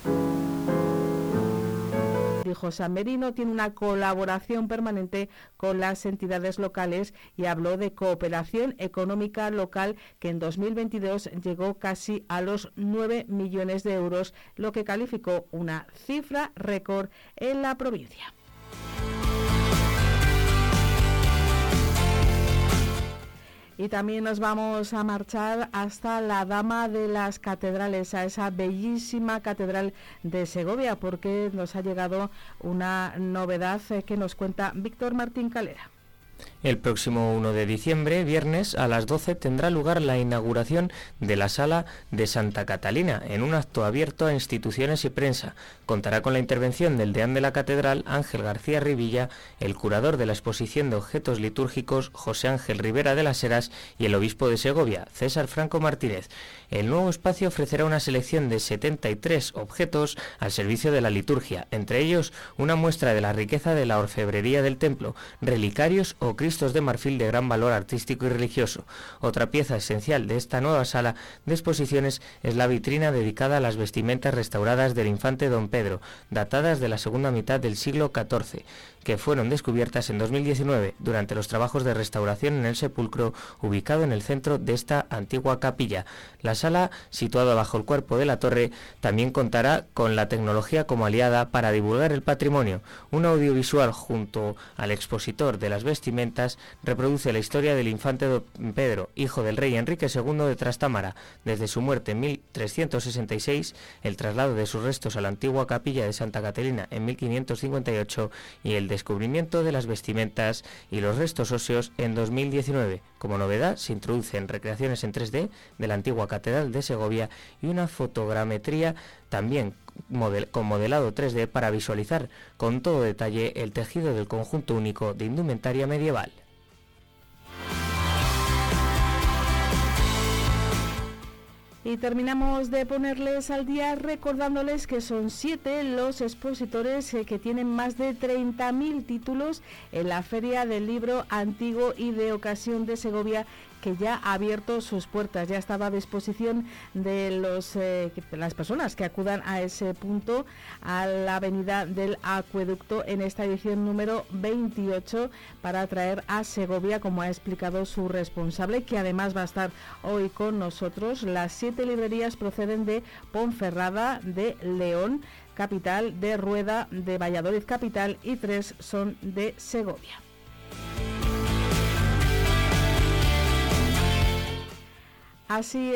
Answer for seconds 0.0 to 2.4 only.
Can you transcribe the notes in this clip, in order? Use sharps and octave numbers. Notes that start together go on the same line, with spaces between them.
F#2 C#3 E3 G#3 B4
F#2 C#3 E3 G#3 C5
A2 F3 A3
A2 F3 A3 C#5
B4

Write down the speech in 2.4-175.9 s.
dijo San Merino, tiene una colaboración permanente con las entidades locales y habló de cooperación económica local que en 2022 llegó casi a los 9 millones de euros, lo que calificó una cifra récord en la provincia. Y también nos vamos a marchar hasta la Dama de las Catedrales, a esa bellísima catedral de Segovia, porque nos ha llegado una novedad eh, que nos cuenta Víctor Martín Calera. El próximo 1 de diciembre, viernes, a las 12 tendrá lugar la inauguración de la Sala de Santa Catalina, en un acto abierto a instituciones y prensa. Contará con la intervención del deán de la Catedral, Ángel García Rivilla, el curador de la exposición de objetos litúrgicos, José Ángel Rivera de las Heras, y el obispo de Segovia, César Franco Martínez. El nuevo espacio ofrecerá una selección de 73 objetos al servicio de la liturgia, entre ellos una muestra de la riqueza de la orfebrería del templo, relicarios o Cristos de marfil de gran valor artístico y religioso. Otra pieza esencial de esta nueva sala de exposiciones es la vitrina dedicada a las vestimentas restauradas del infante don Pedro, datadas de la segunda mitad del siglo XIV que fueron descubiertas en 2019 durante los trabajos de restauración en el sepulcro ubicado en el centro de esta antigua capilla. La sala, situada bajo el cuerpo de la torre, también contará con la tecnología como aliada para divulgar el patrimonio. Un audiovisual junto al expositor de las vestimentas reproduce la historia del infante don Pedro, hijo del rey Enrique II de Trastámara, desde su muerte en 1366, el traslado de sus restos a la antigua capilla de Santa Catalina en 1558 y el descubrimiento de las vestimentas y los restos óseos en 2019. Como novedad, se introducen recreaciones en 3D de la antigua Catedral de Segovia y una fotogrametría también con modelado 3D para visualizar con todo detalle el tejido del conjunto único de indumentaria medieval. Y terminamos de ponerles al día recordándoles que son siete los expositores eh, que tienen más de 30.000 títulos en la Feria del Libro Antiguo y de Ocasión de Segovia que ya ha abierto sus puertas, ya estaba a disposición de los, eh, las personas que acudan a ese punto, a la avenida del Acueducto, en esta edición número 28, para traer a Segovia, como ha explicado su responsable, que además va a estar hoy con nosotros. Las siete librerías proceden de Ponferrada, de León, capital, de Rueda, de Valladolid, capital, y tres son de Segovia. Así